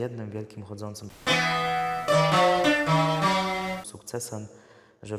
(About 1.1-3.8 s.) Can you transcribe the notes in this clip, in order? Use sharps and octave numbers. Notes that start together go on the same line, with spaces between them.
E3 B3
D#3 D5
F3
D4
D#3
F#3